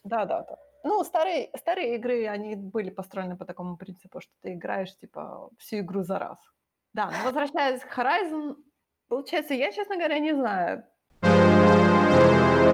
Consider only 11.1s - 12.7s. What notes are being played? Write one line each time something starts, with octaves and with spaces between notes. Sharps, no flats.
G2 F3 G#3 C5
C5
F2 C3 E3 G#3 C5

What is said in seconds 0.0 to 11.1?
Да, да, да. Ну, старые, старые игры, они были построены по такому принципу, что ты играешь, типа, всю игру за раз. Да, но возвращаясь к Horizon, получается, я, честно говоря, не знаю,